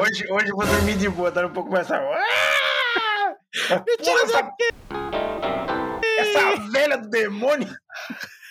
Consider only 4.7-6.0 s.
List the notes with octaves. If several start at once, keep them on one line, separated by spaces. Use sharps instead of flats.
C#2 G#4
G3 A3 D#4 F4 D#5
B1 F#2 C3 G3 A#4 E5
C2 G4 A4 B4 C5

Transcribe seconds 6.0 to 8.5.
essa velha do demônio!